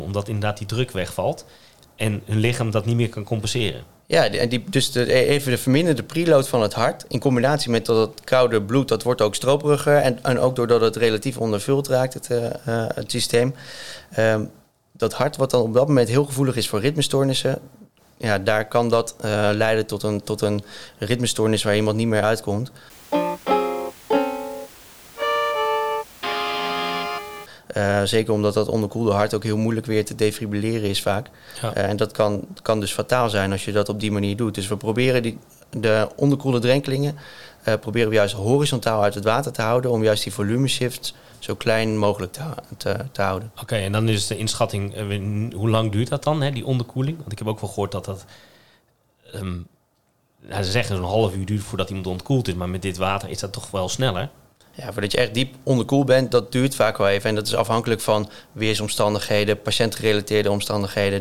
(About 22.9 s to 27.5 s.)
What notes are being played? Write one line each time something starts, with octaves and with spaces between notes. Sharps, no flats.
F3 D4
F#3 C4 F4 G#4
C4 C#4 A4
A#4 D5
A4 D5
F2 G#4 D5 F5 C6 D#6